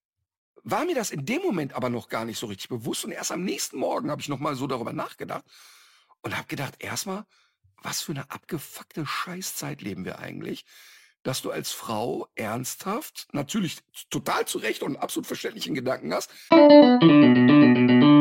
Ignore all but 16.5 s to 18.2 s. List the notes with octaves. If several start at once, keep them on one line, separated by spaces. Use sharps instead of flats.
E4
D4
D4
B3
E3
D3
B2
B2
D3
B2
B2
B2
D3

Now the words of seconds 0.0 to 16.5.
war mir das in dem Moment aber noch gar nicht so richtig bewusst. Und erst am nächsten Morgen habe ich noch mal so darüber nachgedacht und habe gedacht, erstmal, was für eine abgefuckte Scheißzeit leben wir eigentlich, dass du als Frau ernsthaft, natürlich total zu Recht und absolut verständlichen Gedanken hast,